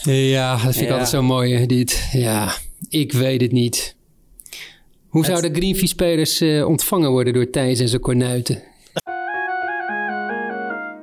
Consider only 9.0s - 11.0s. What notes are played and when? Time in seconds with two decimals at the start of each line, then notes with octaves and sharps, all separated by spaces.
9.07 F4 F#5
9.28 G#5
9.34 F#4
9.48 F#5
9.62 F4
9.68 G#5
9.80 F#5
9.89 G#3 G#5
10.09 G#3 F#5
10.29 A#3 G#5
10.50 C#4 F#5
10.70 D#4 F5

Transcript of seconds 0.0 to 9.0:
Ja, dat vind ik Ja. altijd zo mooi, dit. Ja, ik weet het niet. Hoe zouden Greenfee-spelers eh, ontvangen worden door Thijs en zijn kornuiten?